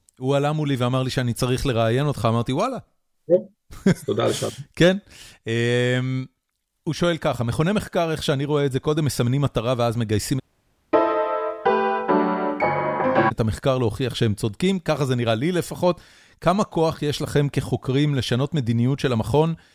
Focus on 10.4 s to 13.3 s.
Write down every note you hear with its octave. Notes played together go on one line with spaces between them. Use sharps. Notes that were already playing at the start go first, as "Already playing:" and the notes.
E4 A4 C5 D#5
A3 G4 B4
F#3 G3 A3 D4
G1 D2 D#5 G#5 C#7
G#1 C4
C#2 A2 C#5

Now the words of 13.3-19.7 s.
את המחקר להוכיח שהם צודקים, ככה זה נראה לי לפחות. כמה כוח יש לכם כחוקרים לשנות מדיניות של המכון,